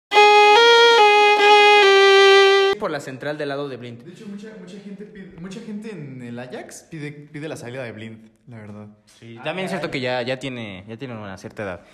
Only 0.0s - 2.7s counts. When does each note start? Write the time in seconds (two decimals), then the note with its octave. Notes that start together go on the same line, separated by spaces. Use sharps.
0.13 G#4
0.55 A#4
0.97 G#4
1.39 G#4
1.82 G4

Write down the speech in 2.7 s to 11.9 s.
por la central del lado de Blind. De hecho, mucha, mucha, gente, pide- mucha gente en el Ajax pide, pide la salida de Blind, la verdad. Sí, también es cierto que ya, ya, tiene, ya tiene una cierta edad.